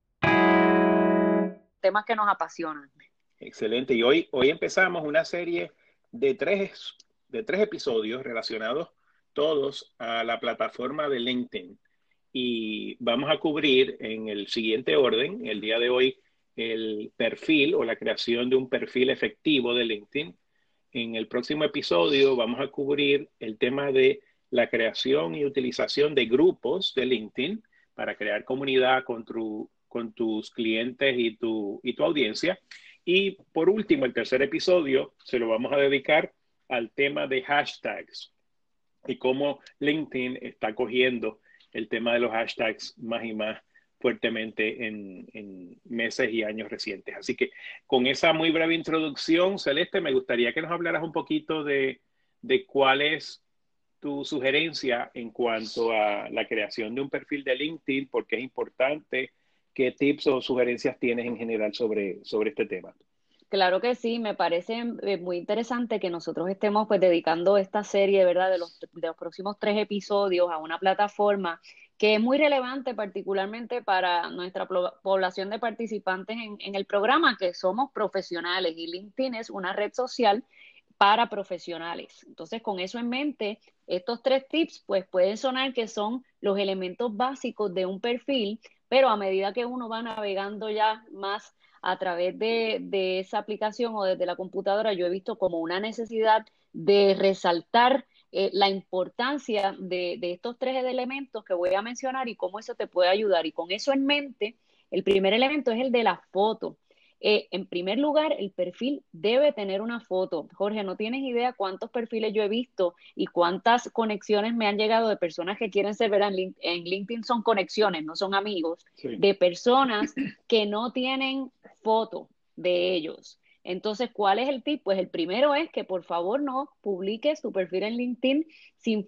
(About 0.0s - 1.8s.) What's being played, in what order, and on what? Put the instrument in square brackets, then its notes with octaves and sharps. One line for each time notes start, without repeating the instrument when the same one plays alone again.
[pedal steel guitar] F#3 G#3 E4 G#4